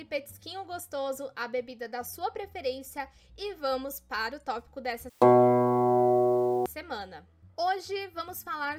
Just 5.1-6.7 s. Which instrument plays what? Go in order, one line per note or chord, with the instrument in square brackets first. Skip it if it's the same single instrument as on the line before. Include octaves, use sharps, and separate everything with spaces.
[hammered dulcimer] B2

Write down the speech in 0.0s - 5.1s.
petisquinho gostoso, a bebida da sua preferência e vamos para o tópico dessa